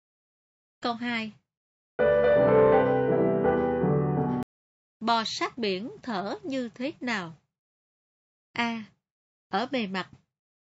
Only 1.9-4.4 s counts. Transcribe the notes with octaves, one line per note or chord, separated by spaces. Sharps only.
D2 B4 D5
B4 D5
C3 G3 D4
A4 C5
C3 G4 B4
E3 G3 B3 E4
E2 G4 B4
D3 F#3
B2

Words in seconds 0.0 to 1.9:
Câu 2